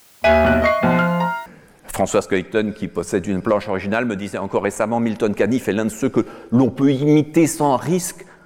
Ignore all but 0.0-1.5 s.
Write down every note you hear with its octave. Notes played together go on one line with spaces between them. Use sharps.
D#2 E5 G#5 F#6 D#7
B1 F#6
D#5 C#6 C7
B1 F3
F6
A#5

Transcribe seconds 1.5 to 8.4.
François Clayton, qui possède une planche originale, me disait encore récemment Milton Caniff est l'un de ceux que l'on peut imiter sans risque,